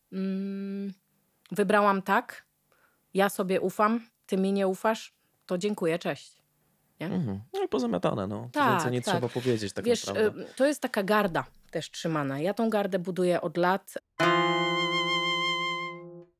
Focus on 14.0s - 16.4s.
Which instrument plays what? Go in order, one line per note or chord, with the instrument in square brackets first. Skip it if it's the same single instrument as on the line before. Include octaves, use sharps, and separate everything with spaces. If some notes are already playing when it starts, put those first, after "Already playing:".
[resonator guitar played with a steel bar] E3 F3 [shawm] C6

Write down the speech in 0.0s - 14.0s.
Mm, wybrałam tak, ja sobie ufam, ty mi nie ufasz, to dziękuję, cześć. Mhm. No i pozamiatane, no. To Tak, Więcej nie tak. trzeba powiedzieć tak Wiesz, naprawdę. y, to jest taka garda też trzymana. Ja tą gardę buduję od lat.